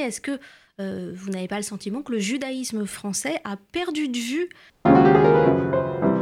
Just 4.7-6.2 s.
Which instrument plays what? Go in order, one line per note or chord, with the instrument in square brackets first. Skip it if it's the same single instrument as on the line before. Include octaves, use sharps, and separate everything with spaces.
[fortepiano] D#2 C#3 F3 G#3 C#4 F4
F#4
G4
G#4
A#4
B4
F#2 C#3 F3
C5
C3 E3 G3